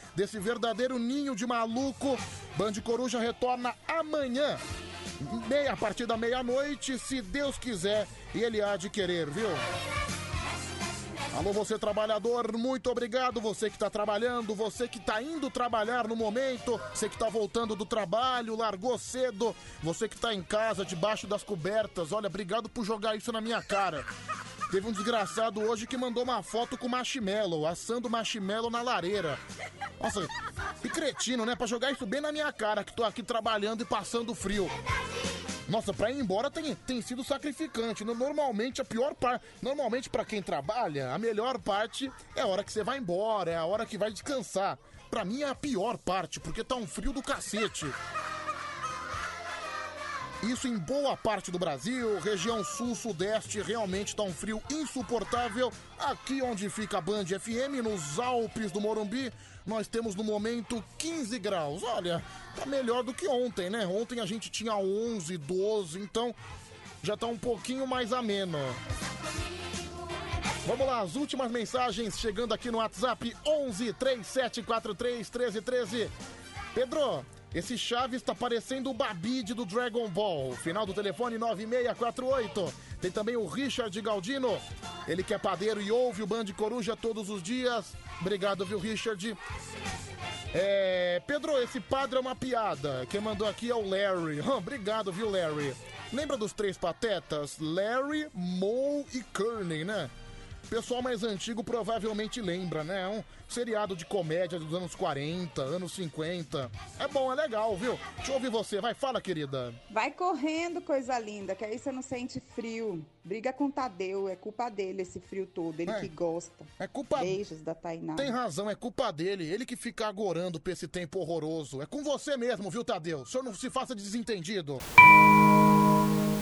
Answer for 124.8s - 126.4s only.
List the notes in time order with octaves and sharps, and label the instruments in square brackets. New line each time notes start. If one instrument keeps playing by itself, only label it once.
[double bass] D#3 G#3 [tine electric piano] B5 [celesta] D7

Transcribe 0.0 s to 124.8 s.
desse verdadeiro ninho de maluco. Band Coruja retorna amanhã, meia, a partir da meia-noite, se Deus quiser e Ele há de querer, viu? Alô, você trabalhador, muito obrigado. Você que está trabalhando, você que está indo trabalhar no momento, você que está voltando do trabalho, largou cedo, você que está em casa, debaixo das cobertas. Olha, obrigado por jogar isso na minha cara. Teve um desgraçado hoje que mandou uma foto com marshmallow, assando marshmallow na lareira. Nossa, que cretino, né? Pra jogar isso bem na minha cara, que tô aqui trabalhando e passando frio. Nossa, pra ir embora tem, tem sido sacrificante. No- Normalmente a pior parte. Normalmente pra quem trabalha, a melhor parte é a hora que você vai embora, é a hora que vai descansar. Pra mim é a pior parte, porque tá um frio do cacete. Isso em boa parte do Brasil, região sul-sudeste, realmente tá um frio insuportável. Aqui onde fica a Band FM, nos Alpes do Morumbi, nós temos no momento 15 graus. Olha, tá melhor do que ontem, né? Ontem a gente tinha 11, 12, então já tá um pouquinho mais ameno. Vamos lá, as últimas mensagens chegando aqui no WhatsApp 11 3743 1313. Pedro, esse Chaves tá parecendo o Babide do Dragon Ball. Final do telefone 9648. Tem também o Richard Galdino. Ele que é padeiro e ouve o Band Coruja todos os dias. Obrigado, viu, Richard? É, Pedro, esse padre é uma piada. Quem mandou aqui é o Larry. Obrigado, viu, Larry? Lembra dos três patetas? Larry, Moe e Kearney, né? O pessoal mais antigo provavelmente lembra, né? É um seriado de comédia dos anos 40, anos 50. É bom, é legal, viu? Deixa eu ouvir você. Vai, fala, querida. Vai correndo, coisa linda, que aí você não sente frio. Briga com o Tadeu, é culpa dele esse frio todo, ele É. que gosta. É culpa... Beijos da Tainá. Tem razão, é culpa dele. Ele que fica agorando pra esse tempo horroroso. É com você mesmo, viu, Tadeu? O senhor não se faça de desentendido.